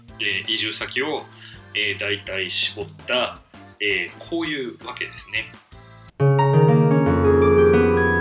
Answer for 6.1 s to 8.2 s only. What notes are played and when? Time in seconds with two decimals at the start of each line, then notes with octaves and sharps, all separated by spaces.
6.20 C#3
6.39 A#5
6.53 D#3
6.68 A#3
6.91 C#4
7.06 F2
7.24 G#4
7.42 D6
7.58 G4
7.73 B3
7.97 G#6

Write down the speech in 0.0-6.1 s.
えー、移住先を、えー、大体絞った、えー、こういうわけですね。